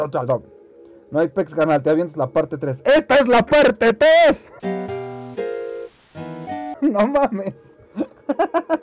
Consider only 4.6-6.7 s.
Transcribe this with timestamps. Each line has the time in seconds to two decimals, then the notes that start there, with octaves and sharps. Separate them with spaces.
4.63 F#3 B3 G4 D#5 F5
4.88 B2 G4 F5 G5
5.37 F4 G#4 A#4 C5 F5
6.15 D#3 E3 B3
6.47 D4 D#5 F#5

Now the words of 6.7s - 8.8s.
no mames.